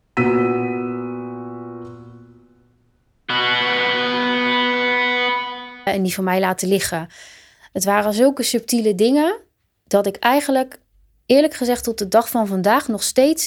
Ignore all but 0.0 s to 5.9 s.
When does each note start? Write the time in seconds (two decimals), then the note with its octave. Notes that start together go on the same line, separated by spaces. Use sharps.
0.17 A#2 B3 F#4 E6 B6 D#7
3.30 B3 F#4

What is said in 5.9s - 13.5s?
en die van mij laten liggen. Het waren zulke subtiele dingen dat ik eigenlijk eerlijk gezegd tot de dag van vandaag nog steeds